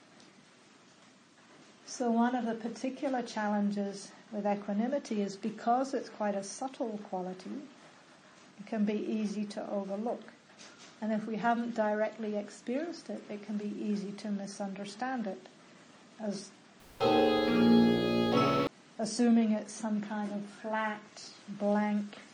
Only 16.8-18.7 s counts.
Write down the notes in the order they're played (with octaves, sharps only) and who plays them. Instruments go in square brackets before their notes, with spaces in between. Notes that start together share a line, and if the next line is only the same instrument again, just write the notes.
[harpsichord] D#2 A2 [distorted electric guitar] G#4 [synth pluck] C5
[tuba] A#1 [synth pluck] A#3
[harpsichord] C#2 E5 [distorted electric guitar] C#4 D4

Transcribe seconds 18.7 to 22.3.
assuming it's some kind of flat, blank,